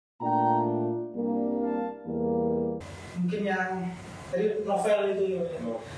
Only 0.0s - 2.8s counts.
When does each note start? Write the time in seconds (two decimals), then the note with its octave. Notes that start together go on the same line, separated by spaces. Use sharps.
0.21 A#2 A3 D4 F4 G5 A#5
1.13 C2 C3 G3 A#3 D4
1.59 F5 A5
2.05 E2 E3 G3 A#3